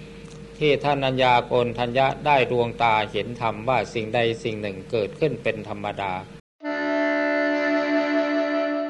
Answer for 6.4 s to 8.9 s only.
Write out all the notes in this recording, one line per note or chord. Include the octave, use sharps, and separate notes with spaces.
D4 E5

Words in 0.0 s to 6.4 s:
ที่ท่านัญญาโกนทัญญะได้ดวงตาเห็นธรรมว่าสิ่งใดสิ่งหนึ่งเกิดขึ้นเป็นธรรมดา